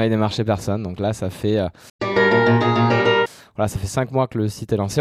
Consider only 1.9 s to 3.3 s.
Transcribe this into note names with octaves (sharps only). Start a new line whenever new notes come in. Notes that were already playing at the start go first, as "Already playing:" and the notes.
G3 D5
G2 A#4
A#2 A#4
A#2
A#2 G#4
A#2
G3 A#4
A#4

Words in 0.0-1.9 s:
aille démarcher personne. Donc là, ça fait